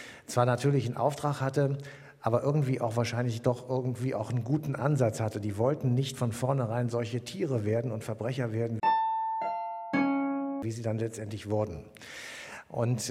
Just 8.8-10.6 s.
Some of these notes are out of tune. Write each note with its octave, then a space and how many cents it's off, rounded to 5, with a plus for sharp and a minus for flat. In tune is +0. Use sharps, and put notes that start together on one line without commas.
A5 +20
F5 -25
C#4 -5